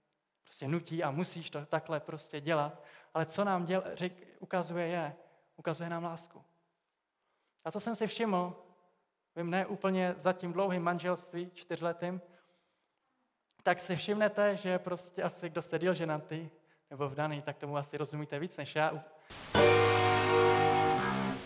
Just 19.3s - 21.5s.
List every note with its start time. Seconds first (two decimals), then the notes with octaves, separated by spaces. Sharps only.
19.55 G#2 D#3 C4 F#4 A#4 B4 D5
20.97 C2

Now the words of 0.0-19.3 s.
prostě nutí a musíš to takhle prostě dělat, ale co nám děl, řek, ukazuje je, ukazuje nám lásku. A to jsem si všiml, vím, ne úplně za tím dlouhým manželství, čtyřletým, tak si všimnete, že prostě asi kdo jste díl ženatý, nebo vdaný, tak tomu asi rozumíte víc než já.